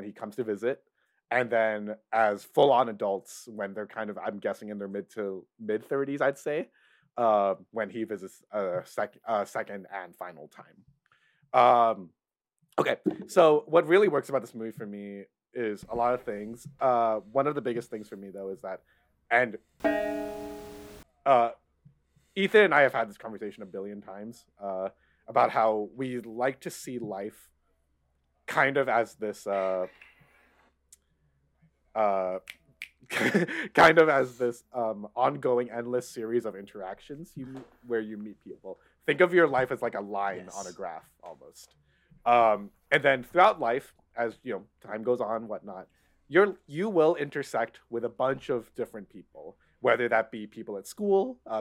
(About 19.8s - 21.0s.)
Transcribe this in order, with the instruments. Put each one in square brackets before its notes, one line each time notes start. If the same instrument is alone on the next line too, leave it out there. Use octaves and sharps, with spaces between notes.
[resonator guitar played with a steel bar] G#3 [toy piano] D4 E5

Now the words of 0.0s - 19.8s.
he comes to visit, and then as full on adults when they're kind of I'm guessing in their mid to mid thirties, I'd say, uh, when he visits a sec- uh, second and final time. Um, okay, so what really works about this movie for me is a lot of things. Uh, one of the biggest things for me though is that, and